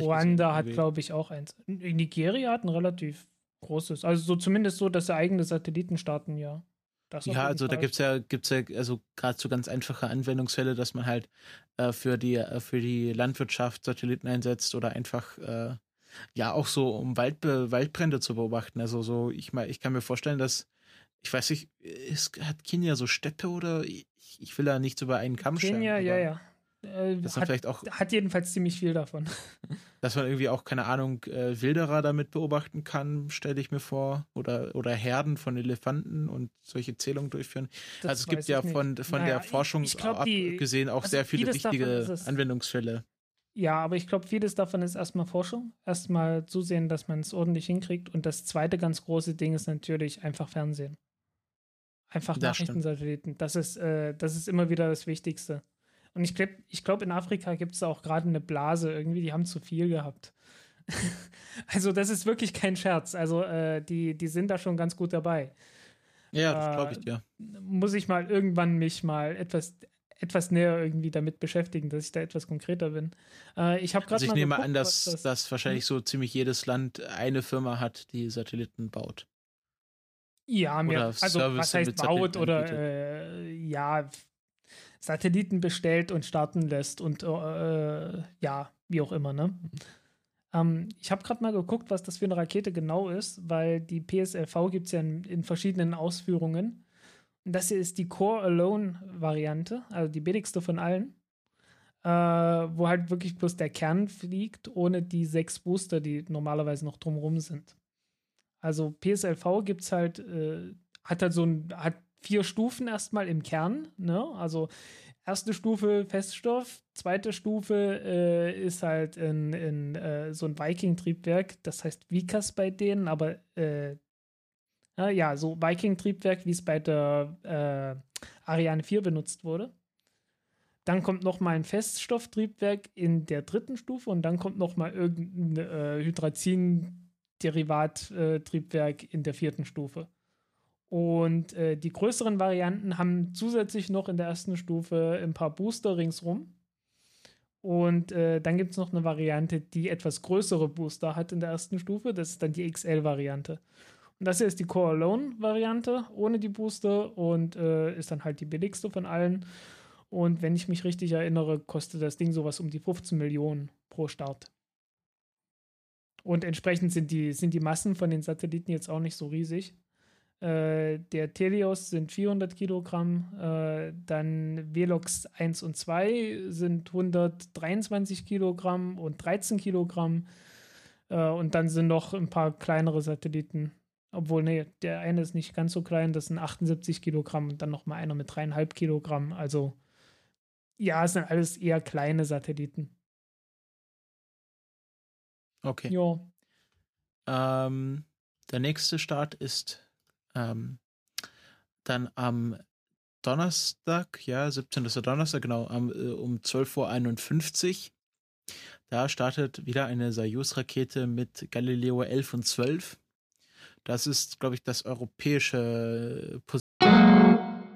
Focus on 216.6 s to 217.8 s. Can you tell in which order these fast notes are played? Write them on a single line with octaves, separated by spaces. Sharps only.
F#4 G#3 F#3 A#3